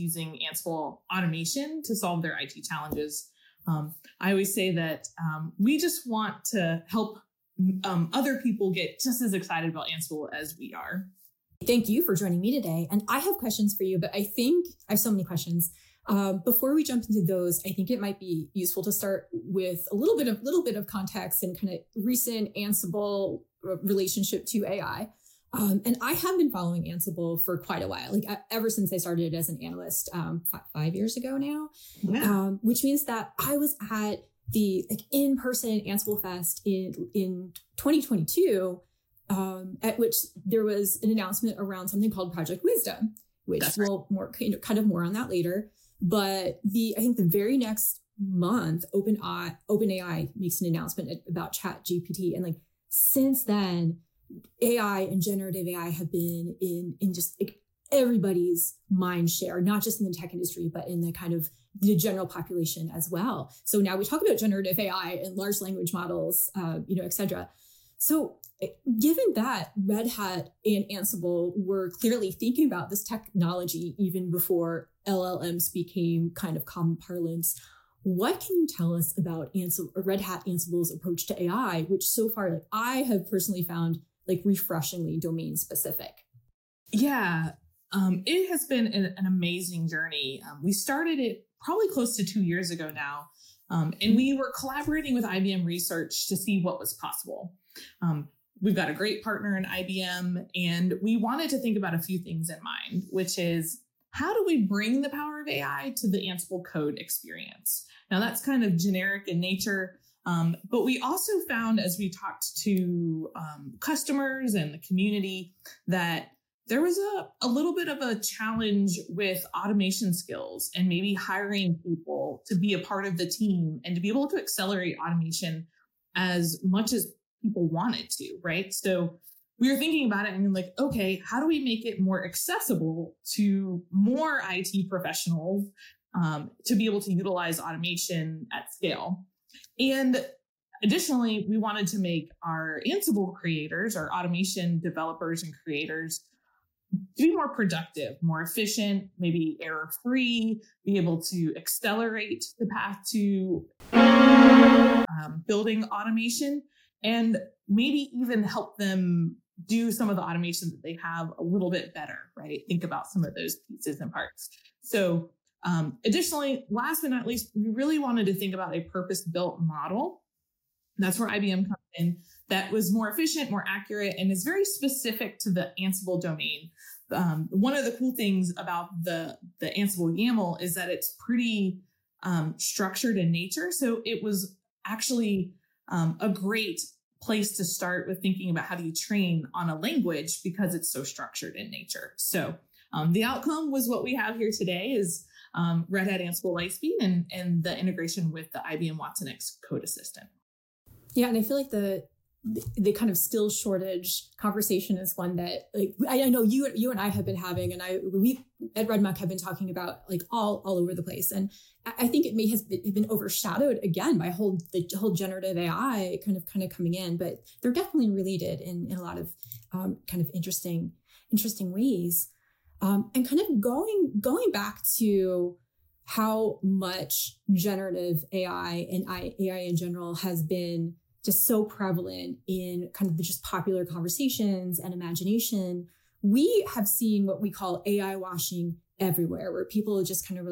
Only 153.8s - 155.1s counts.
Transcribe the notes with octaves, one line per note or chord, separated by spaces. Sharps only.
A#3 C4 C#4